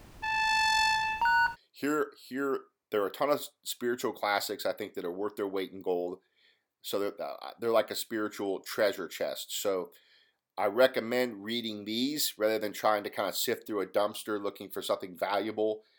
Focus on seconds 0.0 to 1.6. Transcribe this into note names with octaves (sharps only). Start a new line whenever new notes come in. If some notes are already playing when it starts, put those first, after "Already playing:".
A5
A#5 F#6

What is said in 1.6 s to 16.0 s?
here here there are a ton of spiritual classics I think that are worth their weight in gold. So they're, uh, they're like a spiritual treasure chest. So I recommend reading these rather than trying to kind of sift through a dumpster looking for something valuable